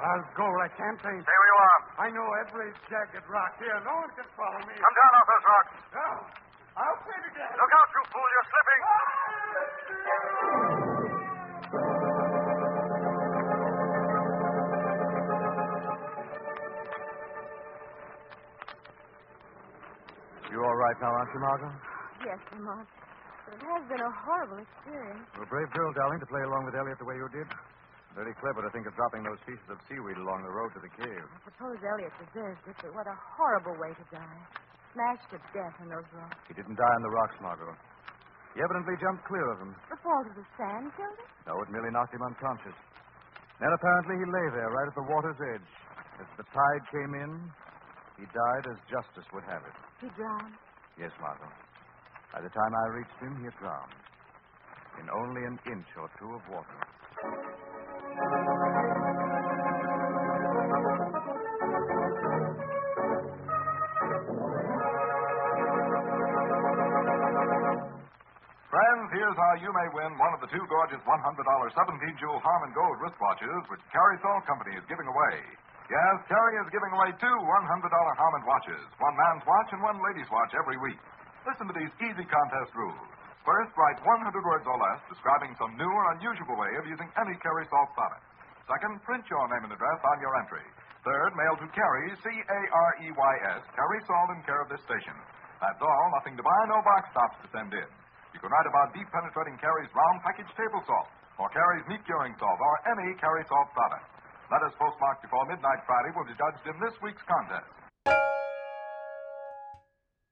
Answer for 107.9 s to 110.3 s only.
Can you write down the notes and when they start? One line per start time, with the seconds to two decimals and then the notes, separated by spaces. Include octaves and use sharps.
108.06 C#5 D#5 G#5 F6 D7